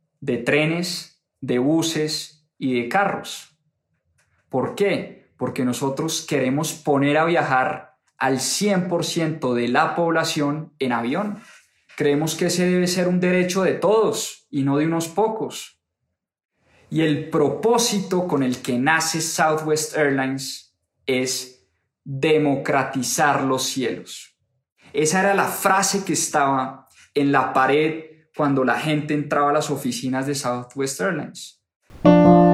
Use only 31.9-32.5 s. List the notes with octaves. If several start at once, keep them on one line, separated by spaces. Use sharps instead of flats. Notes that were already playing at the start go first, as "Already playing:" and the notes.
F3 D4
F3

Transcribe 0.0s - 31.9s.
de trenes, de buses y de carros. ¿Por qué? Porque nosotros queremos poner a viajar al 100% de la población en avión. Creemos que ese debe ser un derecho de todos y no de unos pocos. Y el propósito con el que nace Southwest Airlines es democratizar los cielos. Esa era la frase que estaba en la pared cuando la gente entraba a las oficinas de Southwest Airlines.